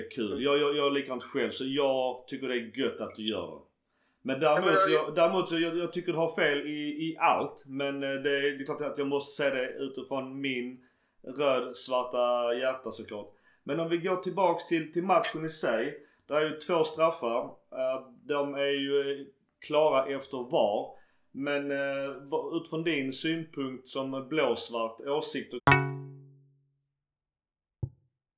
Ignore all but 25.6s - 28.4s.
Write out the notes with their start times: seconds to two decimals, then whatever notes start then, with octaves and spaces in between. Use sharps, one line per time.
25.67 C#3 F#4